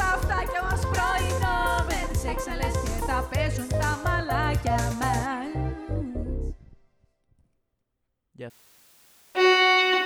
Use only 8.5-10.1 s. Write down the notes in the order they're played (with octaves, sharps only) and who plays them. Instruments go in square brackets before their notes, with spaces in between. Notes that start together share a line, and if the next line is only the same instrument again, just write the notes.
[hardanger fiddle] F#4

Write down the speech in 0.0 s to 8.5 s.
τα αυτάκια μας πρωινό Με τις έξαλες και θα παίζουν τα μαλάκια μας Γεια